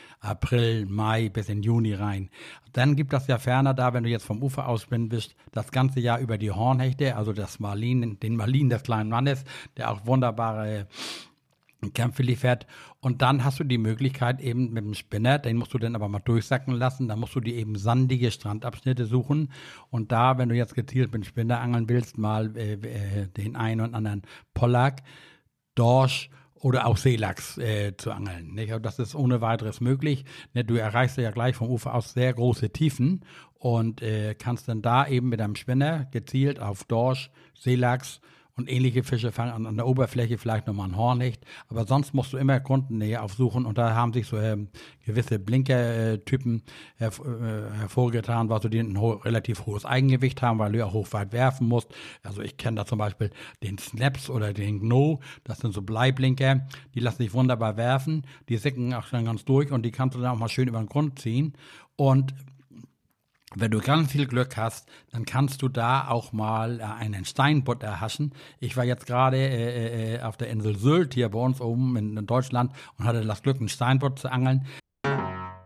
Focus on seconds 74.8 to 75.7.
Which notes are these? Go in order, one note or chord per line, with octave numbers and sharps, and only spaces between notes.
C#3
C3
F#2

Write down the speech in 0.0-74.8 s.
April, Mai bis in Juni rein. Dann gibt das ja ferner da, wenn du jetzt vom Ufer aus bist, das ganze Jahr über die Hornhechte, also das Marlin, den Marlin des kleinen Mannes, der auch wunderbare Kämpfe liefert. Und dann hast du die Möglichkeit eben mit dem Spinner, den musst du dann aber mal durchsacken lassen, dann musst du die eben sandige Strandabschnitte suchen. Und da, wenn du jetzt gezielt mit dem Spinner angeln willst, mal äh, äh, den einen und anderen Pollack, Dorsch oder auch Seelachs äh, zu angeln. Nicht? Also das ist ohne weiteres möglich. Du erreichst ja gleich vom Ufer aus sehr große Tiefen und äh, kannst dann da eben mit einem Spinner gezielt auf Dorsch, Seelachs und ähnliche Fische fangen an, an der Oberfläche vielleicht nochmal ein Hornhecht, aber sonst musst du immer Grundennähe aufsuchen. Und da haben sich so ähm, gewisse Blinkertypen herv äh, hervorgetan, weil du die ein ho relativ hohes Eigengewicht haben, weil du ja hoch weit werfen musst. Also ich kenne da zum Beispiel den Snaps oder den Gno, das sind so Bleiblinker, die lassen sich wunderbar werfen, die sicken auch schon ganz durch und die kannst du dann auch mal schön über den Grund ziehen. Und wenn du ganz viel Glück hast, dann kannst du da auch mal äh, einen Steinbutt erhaschen. Ich war jetzt gerade äh, äh, auf der Insel Sylt hier bei uns oben in, in, Deutschland und hatte das Glück, einen Steinbutt zu angeln.